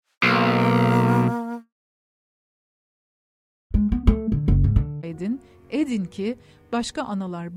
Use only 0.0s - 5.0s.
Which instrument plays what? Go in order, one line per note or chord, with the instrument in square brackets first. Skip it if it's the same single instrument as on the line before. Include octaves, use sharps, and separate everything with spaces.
[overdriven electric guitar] B1 [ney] A#3
[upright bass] G#3
B3
A3
D3
F#1
G#2
D3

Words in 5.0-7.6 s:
edin. Edin ki başka analar,